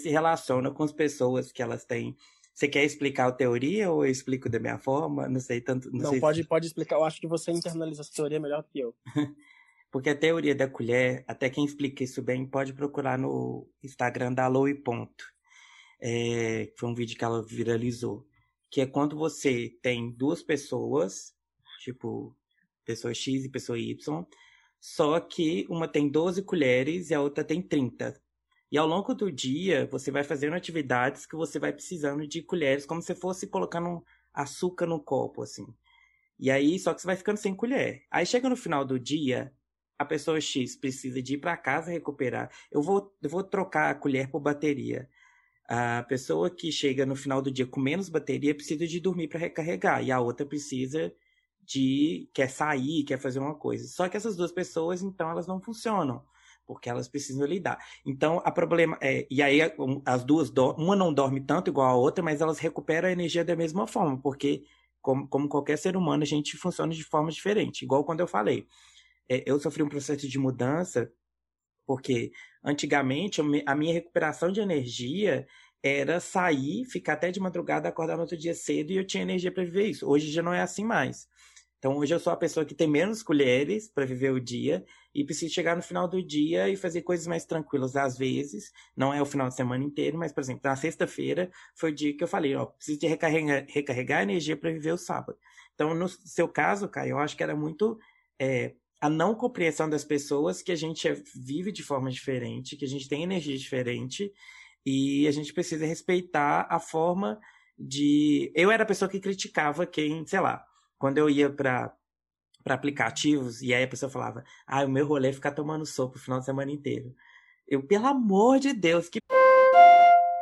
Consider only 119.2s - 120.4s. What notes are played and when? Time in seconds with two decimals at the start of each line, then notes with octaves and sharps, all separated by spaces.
119.31 C5
119.74 F5